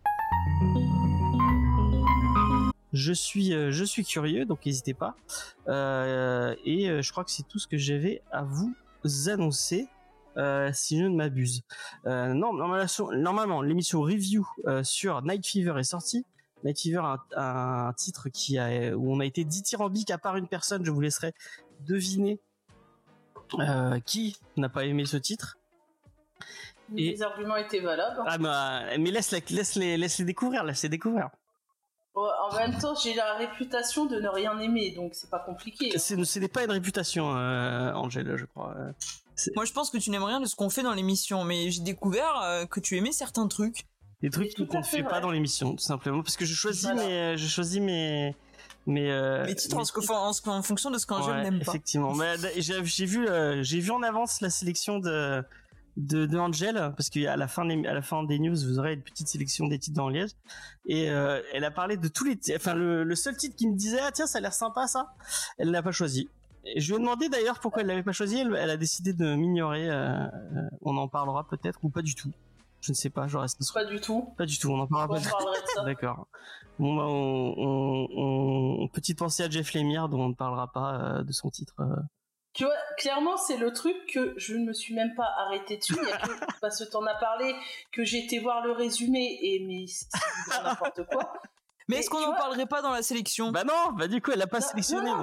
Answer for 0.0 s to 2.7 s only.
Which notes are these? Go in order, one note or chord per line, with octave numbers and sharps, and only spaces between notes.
G#5
A5
F2 A#5
D3
F#3
B3
F2
D3
F#3
B3
C6
C#2 B5
B2
G#3
C4
C#2 C6
B2
G#3 D#6
C4